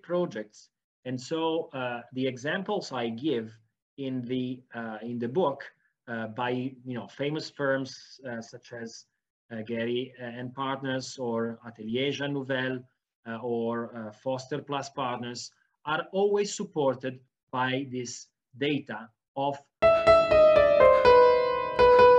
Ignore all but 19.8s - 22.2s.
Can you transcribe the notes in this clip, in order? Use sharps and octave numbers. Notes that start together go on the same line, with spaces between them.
E5
E5
D#5
D5
C5
B4
B4
B4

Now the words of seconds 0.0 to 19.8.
projects. And so uh, the examples I give in the, in the book by you know, famous firms such as uh, Gehry uh, and Partners or Atelier Jean Nouvel uh, or Foster Plus Partners are always supported by this data of